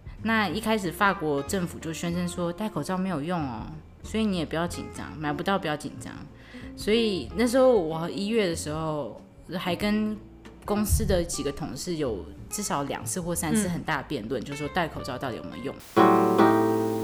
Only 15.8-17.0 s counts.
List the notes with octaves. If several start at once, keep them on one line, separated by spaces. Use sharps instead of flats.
A2 F#3 G3 C4
A2 D#4 G4